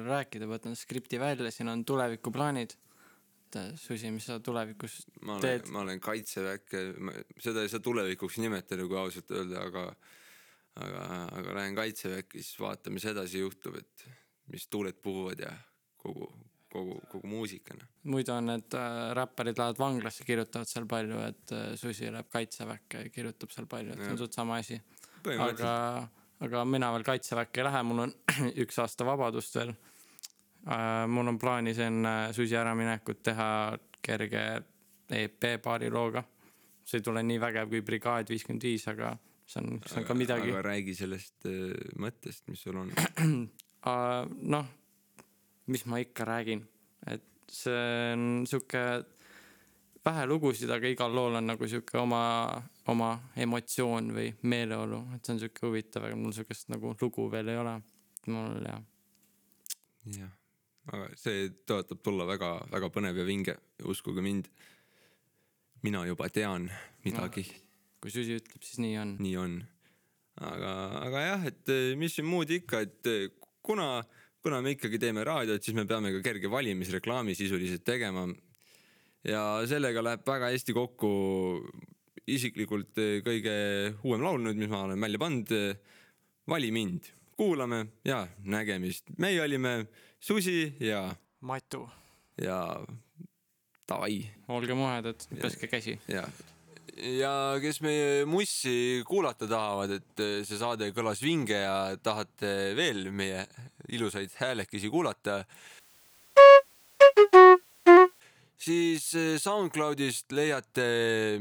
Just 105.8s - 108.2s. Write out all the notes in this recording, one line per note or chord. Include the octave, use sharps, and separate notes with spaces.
C#5
C#5
G#4
F#4
F4
F#4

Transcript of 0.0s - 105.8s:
rääkida, võtan skripti välja, siin on tulevikuplaanid. äh, Susi, mis sa tulevikus ma olen teed?, ma olen kaitseväkke, seda ei saa tulevikuks nimetada, kui ausalt öelda, aga aga, aga lähen kaitseväkke, siis vaatame, mis edasi juhtub, et mis tuuled puhuvad ja kogu, kogu, kogu muusikana. muidu on need äh, räpparid lähevad vanglasse, kirjutavad seal palju, et äh, Susi läheb kaitseväkke ja kirjutab seal palju, et see on suht sama asi. Aga, aga mina veel kaitseväkke ei lähe, mul on üks aasta vabadust veel äh,. mul on plaanis enne Susi äraminekut teha kerge EP paari looga. see ei tule nii vägev kui Brigaad viiskümmend viis, aga see on, see on ka midagi aga räägi sellest äh, mõttest, mis sul on uh, noh, mis ma ikka räägin, et see on sihuke vähe lugusid, aga igal lool on nagu sihuke oma, oma emotsioon või meeleolu, et see on sihuke huvitav, aga mul sihukest nagu lugu veel ei ole. mul jah, jah, aga see tõotab tulla väga-väga põnev ja vinge, uskuge mind. mina juba tean midagi no,. kui Susi ütleb, siis nii on. nii on. aga, aga jah, et mis siin muud ikka, et kuna, kuna me ikkagi teeme raadiot, siis me peame ka kerge valimisreklaami sisuliselt tegema. ja sellega läheb väga hästi kokku isiklikult kõige uuem laul nüüd, mis ma olen välja pannud. vali mind, kuulame ja nägemist. meie olime Susi ja Matu. ja davai. olge muhedad, peske käsi. ja, ja kes meie mussi kuulata tahavad, et see saade kõlas vinge ja tahate veel meie ilusaid häälekesi kuulata,